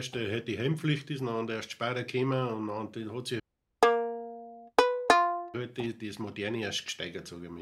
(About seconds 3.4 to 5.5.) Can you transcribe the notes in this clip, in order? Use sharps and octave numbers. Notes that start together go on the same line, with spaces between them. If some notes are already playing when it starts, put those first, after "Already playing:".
A#3
B4
F4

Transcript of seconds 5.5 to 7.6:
halt die, das Moderne erst gesteigert, sage ich mal.